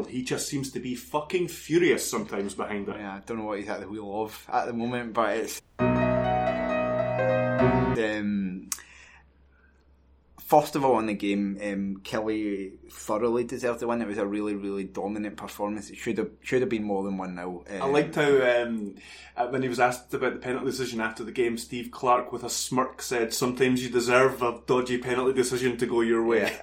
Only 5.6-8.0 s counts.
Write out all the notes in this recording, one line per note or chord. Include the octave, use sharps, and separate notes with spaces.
B1 B2 F#3 D#5
D#5
E5
E5
F#5
E5
E5
D#5
E5
C5
D#5
C2 B2 F#3 E5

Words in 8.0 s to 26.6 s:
um, first of all in the game, um, Killie thoroughly deserved the win. It was a really, really dominant performance. It should have should have been more than one 0 I liked how um, uh, when he was asked about the penalty decision after the game, Steve Clarke with a smirk said, "Sometimes you deserve a dodgy penalty decision to go your way." It,